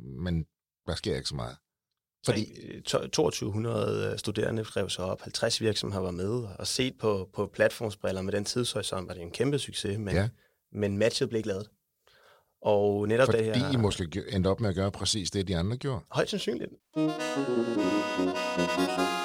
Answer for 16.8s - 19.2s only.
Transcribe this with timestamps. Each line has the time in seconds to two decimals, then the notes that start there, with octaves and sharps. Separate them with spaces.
16.96 D#3 D#4
17.07 F4
17.17 B3 D#4
17.36 C#3 C#4
17.47 B2
17.56 A#2
17.67 A#2
17.75 G#2 B3 D#4
17.83 F#2
17.90 G#2
18.17 F#2 D#4
18.26 F4
18.33 B3 D#4
18.57 F2 B3 D#4
18.67 B3 D#4
18.77 F#2 C#4 F4
18.87 D#4 F#4
18.97 F#2 F4 G#4